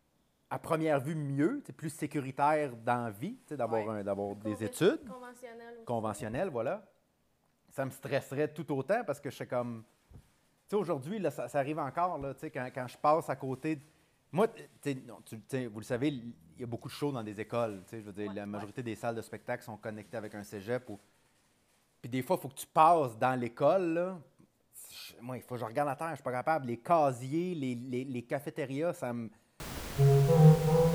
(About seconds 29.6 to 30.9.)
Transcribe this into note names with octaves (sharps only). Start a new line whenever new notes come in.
C#3
E3
D#3
D#3
E3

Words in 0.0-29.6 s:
à première vue, mieux, plus sécuritaire dans la vie, d'avoir Ouais. des Conven- études Conventionnel aussi. conventionnelles, voilà. Ça me stresserait tout autant parce que je suis comme. Tu sais, aujourd'hui, ça, ça arrive encore, là, tu sais, quand, quand je passe à côté. de- Moi, non, vous le savez, il y a beaucoup de shows dans des écoles. tu sais, Je veux dire, Ouais, la ouais. majorité des salles de spectacle sont connectées avec un cégep. Ou... Puis des fois, il faut que tu passes dans l'école. Moi, il faut que je regarde la terre, je suis pas capable. Les casiers, les, les, les cafétérias, ça me,